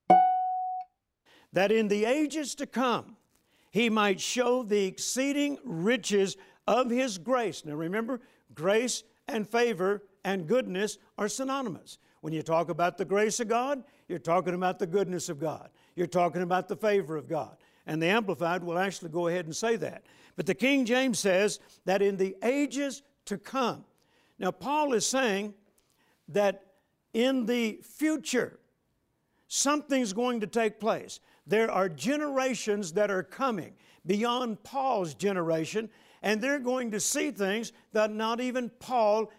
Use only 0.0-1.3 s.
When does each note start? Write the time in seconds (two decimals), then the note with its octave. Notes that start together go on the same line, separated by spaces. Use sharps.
0.10 F#5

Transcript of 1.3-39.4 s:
that in the ages to come he might show the exceeding riches of his grace. Now remember, grace and favor and goodness are synonymous. When you talk about the grace of God, you're talking about the goodness of God. You're talking about the favor of God. And the Amplified will actually go ahead and say that. But the King James says that in the ages to come. Now, Paul is saying that in the future, something's going to take place. There are generations that are coming beyond Paul's generation, and they're going to see things that not even Paul